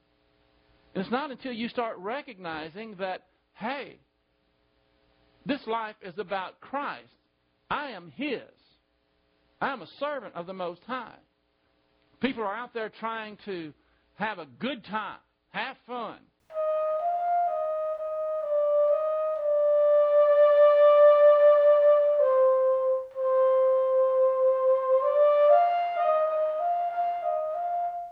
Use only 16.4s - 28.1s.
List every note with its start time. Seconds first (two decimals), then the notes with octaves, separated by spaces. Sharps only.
16.53 D#5
17.00 F5
17.47 D#5
17.95 D#5
18.42 D5
18.90 D#5
19.36 D5
22.20 C5
23.14 C5
25.03 D5
25.50 F5
25.97 D#5
26.28 D#5
26.60 F5
26.91 F5
27.23 D#5
27.54 F5